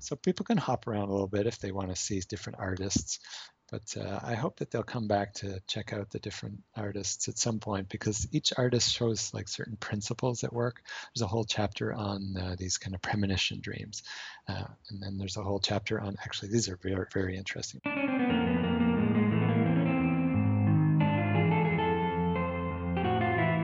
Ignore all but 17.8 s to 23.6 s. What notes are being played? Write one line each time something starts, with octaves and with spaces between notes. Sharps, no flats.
D4
C#4
C4
B3
F2 A#3
B3
F2 A#3
A#3
A2 G#3
G#3
E3 A3
B3
A#3
E2 C4
C#4
C4
E2
G#2
D#3
G#2 D4
F4
E3 G#4
A4
F2 G#4
A4
F2
F2 C5
F2
G4
A2 F#4
F4
E3 E4